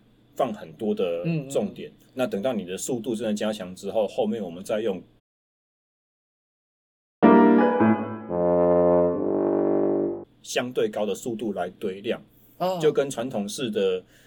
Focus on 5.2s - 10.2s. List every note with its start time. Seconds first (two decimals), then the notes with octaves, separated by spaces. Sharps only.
7.22 G3 A#3 D4 E4
7.58 B4 G#5
7.80 A2
8.30 F2
9.14 G1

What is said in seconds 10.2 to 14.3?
相对高的速度来堆量，哦，就跟传统式的